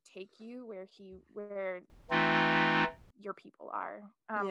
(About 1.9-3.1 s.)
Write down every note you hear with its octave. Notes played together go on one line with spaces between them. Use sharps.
E3 A3 C4 D#4 F4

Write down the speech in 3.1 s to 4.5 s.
your people are um,